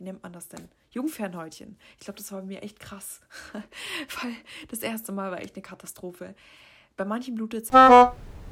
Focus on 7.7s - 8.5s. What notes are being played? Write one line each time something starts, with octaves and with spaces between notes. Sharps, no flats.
C4
B3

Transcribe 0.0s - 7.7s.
nennt man das denn? Jungfernhäutchen. Ich glaube, das war bei mir echt krass. Weil das erste Mal war echt eine Katastrophe. Bei manchen blutet es